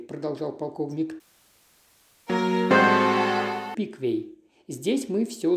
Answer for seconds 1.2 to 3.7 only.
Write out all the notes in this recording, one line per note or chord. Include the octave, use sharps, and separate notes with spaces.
F#3 A#3 A#4
A2 G3 G#3 C4 F#4 A4 C5 F#5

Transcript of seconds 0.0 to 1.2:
продолжал полковник